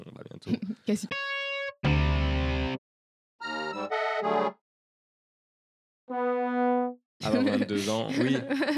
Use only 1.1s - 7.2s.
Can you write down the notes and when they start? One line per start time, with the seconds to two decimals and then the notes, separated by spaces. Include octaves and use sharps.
1.12 C#5
1.85 D2 C3 G3
3.41 D#2 A#5 F6
3.73 G#2 G3 E6
3.91 A4 D#5 E5 F#5
4.22 D3 F#3 G3 A3 G#4
6.11 B3